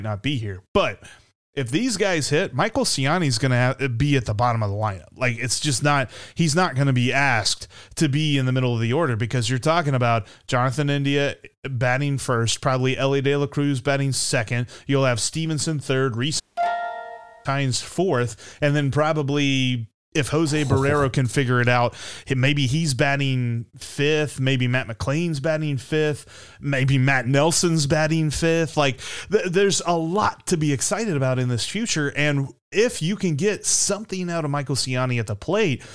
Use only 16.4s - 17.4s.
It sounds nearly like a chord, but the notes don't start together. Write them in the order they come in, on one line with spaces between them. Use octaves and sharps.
F5 E5 A5 A#4